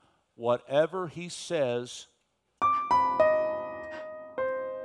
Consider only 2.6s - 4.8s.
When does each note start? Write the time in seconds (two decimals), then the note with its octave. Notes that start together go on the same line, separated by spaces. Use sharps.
2.62 D6
2.91 B5
3.20 D#5
4.38 C5